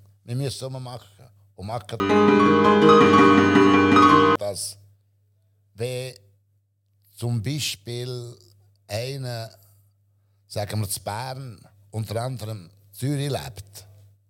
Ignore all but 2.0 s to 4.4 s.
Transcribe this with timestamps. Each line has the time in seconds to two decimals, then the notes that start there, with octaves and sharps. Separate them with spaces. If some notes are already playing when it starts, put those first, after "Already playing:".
Already playing: G2 D#6
2.09 G#3
2.28 G2
2.39 C#6
2.45 D#3
2.64 G#3 C6
2.82 D#3
2.89 D#6
3.01 G2
3.13 C#6
3.18 G2
3.37 G2
3.55 G2
3.74 G2
3.92 G2 D#6
4.02 C#6
4.09 D#3 C6